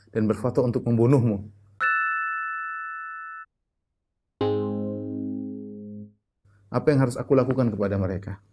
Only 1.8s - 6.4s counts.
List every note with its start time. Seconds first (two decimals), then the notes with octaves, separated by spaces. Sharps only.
1.81 E6 F#6 A6 E7
4.41 G#2 G#3 C4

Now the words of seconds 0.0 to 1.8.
dan berfatwa untuk membunuhmu.